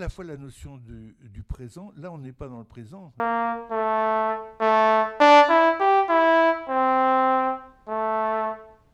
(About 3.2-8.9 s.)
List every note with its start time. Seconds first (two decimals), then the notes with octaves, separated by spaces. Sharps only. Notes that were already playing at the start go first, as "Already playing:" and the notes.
Already playing: A#3
3.71 A3
4.61 A3
5.20 D4
5.49 E4
5.80 G4
6.09 E4
6.69 C4
7.89 A3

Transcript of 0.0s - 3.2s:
la fois la notion du, présent. Là, on n'est pas dans le présent.